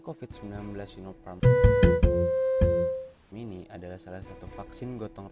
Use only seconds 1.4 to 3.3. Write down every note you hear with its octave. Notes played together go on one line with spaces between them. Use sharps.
B2 B4
A2
F2
F2 C5
F2